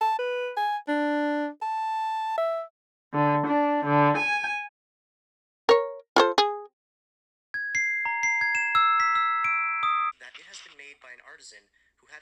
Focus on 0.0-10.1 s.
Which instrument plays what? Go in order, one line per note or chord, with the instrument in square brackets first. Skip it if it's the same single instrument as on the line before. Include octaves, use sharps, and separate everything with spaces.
[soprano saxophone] A5
B4
G#5
D4
A5
E5
[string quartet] D3
D4
D3
G#5
[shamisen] A#4 C#5
F4 A4 C5
G#4
[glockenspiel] G#6
C7
A#5
C7
G#6
E7
E6
B6
E6
D7
D#6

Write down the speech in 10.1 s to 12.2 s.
that it has been made by an artisan who had